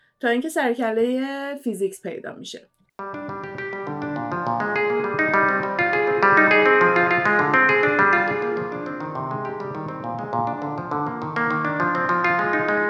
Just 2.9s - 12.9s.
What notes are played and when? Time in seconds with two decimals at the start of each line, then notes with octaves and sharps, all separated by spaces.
2.99 G3
3.14 D4
3.29 G3
3.44 G4
3.58 G4
3.73 G3
3.87 D3
4.02 D4
4.16 A#2
4.32 F3
4.47 A#2
4.60 G#3
4.76 G#4
4.90 A#3
5.04 G3
5.19 D#4
5.34 G3
5.49 C4
5.63 G3
5.79 F4
5.93 G#4
6.07 C4
6.23 G3
6.37 D#4
6.51 G#4
6.66 C4
6.81 F3
6.96 F4
7.11 F4
7.25 G#3
7.39 D3
7.54 C4
7.69 G#4
7.83 D4
7.99 G3
8.13 F4
8.28 G#4
8.42 A#3
8.57 F3
8.72 D4
8.86 C4
9.00 D#3
9.15 C3
9.31 G#3
9.45 G4
9.60 G3
9.75 D#3
9.88 C4
10.04 A#2
10.19 G#3
10.33 A#2
10.47 D4
10.62 D3
10.78 F3
10.91 D3
11.07 A#3
11.22 D#3
11.36 A#3
11.51 D#3
11.65 D4
11.80 F3
11.95 C4
12.09 F3
12.24 F4
12.39 G#3
12.53 D#4
12.68 G#3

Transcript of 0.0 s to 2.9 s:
تا اینکه سر و کله physics پیدا میشه.